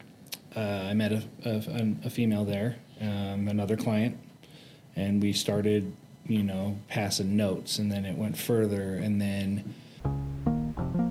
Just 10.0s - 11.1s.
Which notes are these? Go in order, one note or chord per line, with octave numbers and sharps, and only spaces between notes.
C#2 C#3
A#1 D#3 A#3
G#1 F2 C3
F3 A#3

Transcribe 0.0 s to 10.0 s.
uh, I met a, a, a female there, um, another client, and we started, you know, passing notes, and then it went further, and then